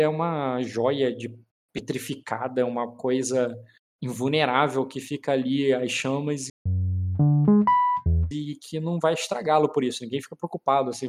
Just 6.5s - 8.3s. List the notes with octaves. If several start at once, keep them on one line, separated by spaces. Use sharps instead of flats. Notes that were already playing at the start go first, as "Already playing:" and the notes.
F#2
D3
G#3
B5
E2